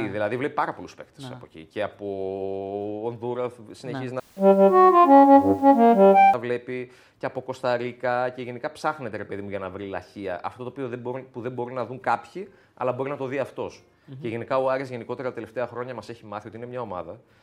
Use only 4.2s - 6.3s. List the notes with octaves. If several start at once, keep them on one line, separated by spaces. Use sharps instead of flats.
G3
G3
F#4
F4
C#4
C#4
G2
C#4
A#3
G3
G5